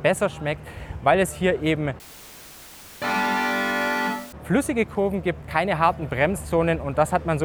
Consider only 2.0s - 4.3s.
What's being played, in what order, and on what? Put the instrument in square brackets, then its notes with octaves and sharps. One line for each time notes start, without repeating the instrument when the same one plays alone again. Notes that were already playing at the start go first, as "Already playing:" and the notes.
[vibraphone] B3 [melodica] D4 F4 A4 [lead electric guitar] D5 G5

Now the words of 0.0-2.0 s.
besser schmeckt, weil es hier eben